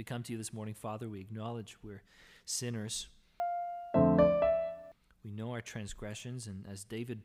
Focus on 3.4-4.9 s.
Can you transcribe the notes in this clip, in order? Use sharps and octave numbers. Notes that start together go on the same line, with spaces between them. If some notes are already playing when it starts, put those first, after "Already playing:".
Already playing: F5
F2 D3 A3 C4 E5
D5
E5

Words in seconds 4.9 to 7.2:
We know our transgressions, and as David